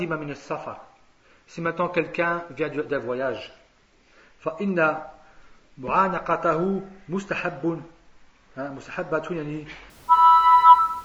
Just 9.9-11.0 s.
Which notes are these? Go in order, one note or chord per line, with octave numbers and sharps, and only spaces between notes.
B5 E6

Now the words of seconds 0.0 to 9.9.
si maintenant quelqu'un vient d'un voyage, فإن معانقته مستحب مستحبة يعني